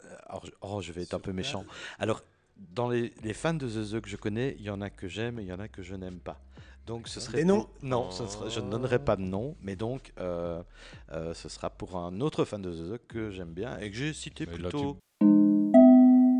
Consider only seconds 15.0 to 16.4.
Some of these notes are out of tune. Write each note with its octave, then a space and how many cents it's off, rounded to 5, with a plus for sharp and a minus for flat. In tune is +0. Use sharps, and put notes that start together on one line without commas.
F3 -30 G#3 +10 D#4 -40
B3 +45 E5 -10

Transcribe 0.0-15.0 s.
Alors, je- oh, je vais être un peu méchant. Alors, dans les, les fans de The The que je connais, il y en a que j'aime et il y en a que je n'aime pas. Donc ce serait Des noms pour- Non, ce sera- je ne donnerai pas de nom, mais donc euh, euh, ce sera pour un autre fan de The The que j'aime bien et que j'ai cité Mais plus là, tu, tôt.